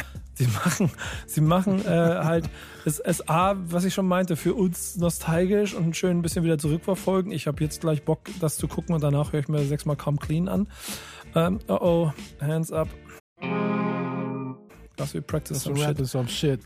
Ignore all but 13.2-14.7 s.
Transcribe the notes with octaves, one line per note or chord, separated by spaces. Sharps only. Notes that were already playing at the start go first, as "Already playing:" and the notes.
C3 F3 G#3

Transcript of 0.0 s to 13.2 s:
sie machen, sie machen äh, halt es, es A, was ich schon meinte, für uns nostalgisch und schön ein bisschen wieder zurückverfolgen. Ich habe jetzt gleich Bock, das zu gucken und danach höre ich mir sechsmal Come Clean an. Ähm, oh oh, Hands up.